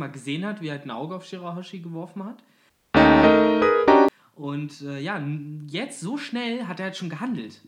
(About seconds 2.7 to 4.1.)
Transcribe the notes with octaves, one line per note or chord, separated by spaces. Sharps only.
D#2 A3 C#4 D#4 G5
A3 D#4 A#4 D#5
G#4 A#4 B4 D#6
C#4 D4 F#4 G4 D#5 A#5